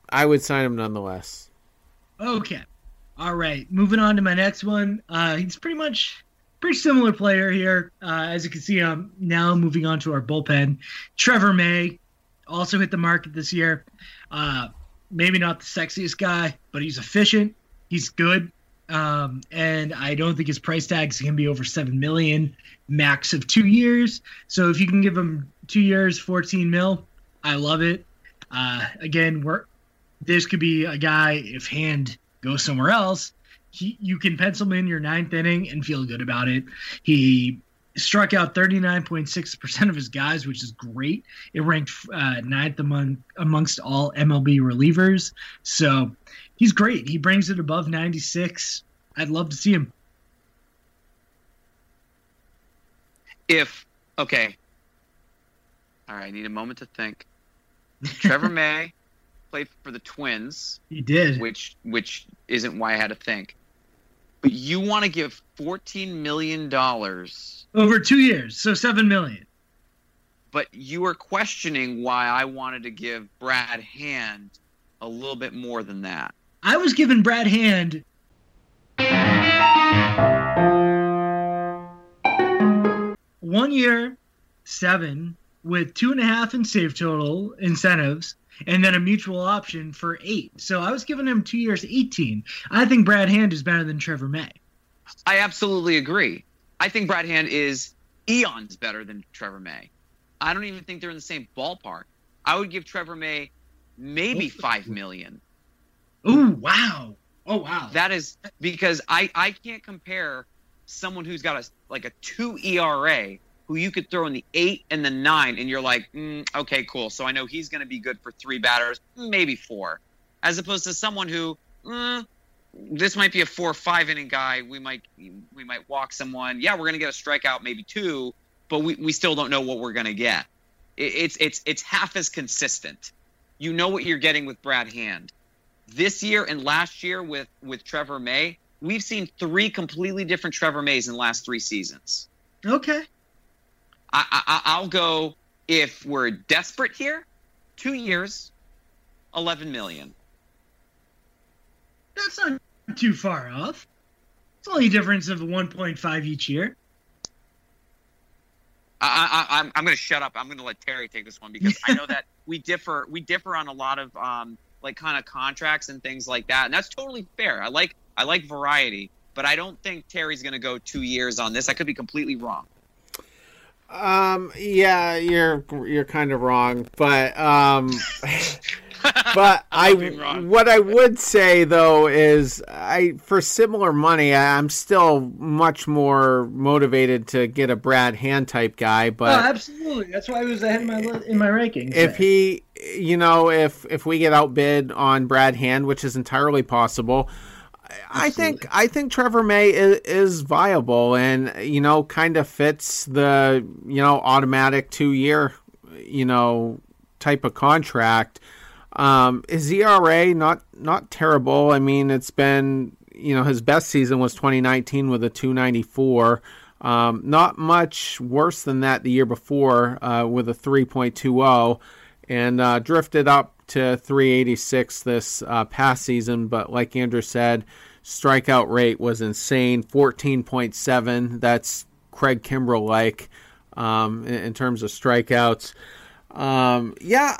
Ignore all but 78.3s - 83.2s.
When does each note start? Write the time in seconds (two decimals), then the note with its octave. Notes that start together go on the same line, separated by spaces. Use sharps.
79.00 C4
79.11 F#2
79.25 G#2
79.44 E4
79.62 A#5
79.76 D#4
79.92 G#2
80.18 C2
80.56 F3
82.25 G5
82.39 F#4
82.60 G#3
82.85 G#4